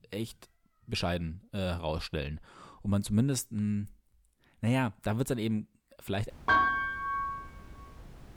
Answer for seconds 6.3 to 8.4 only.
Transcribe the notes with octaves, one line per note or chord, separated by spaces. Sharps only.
C#6 G6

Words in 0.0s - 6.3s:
echt bescheiden äh, herausstellen. Und man zumindest, mh, naja, da wird es dann eben vielleicht